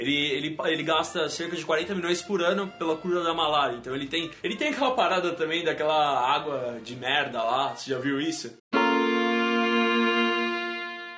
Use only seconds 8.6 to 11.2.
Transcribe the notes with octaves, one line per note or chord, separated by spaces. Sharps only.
A#3 C#4 F4 A4 A#5